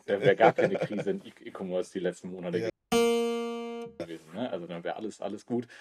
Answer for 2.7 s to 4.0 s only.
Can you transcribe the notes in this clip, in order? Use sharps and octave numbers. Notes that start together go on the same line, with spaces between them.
A#3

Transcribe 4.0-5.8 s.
gewesen. Ne? Also dann wäre alles, alles gut.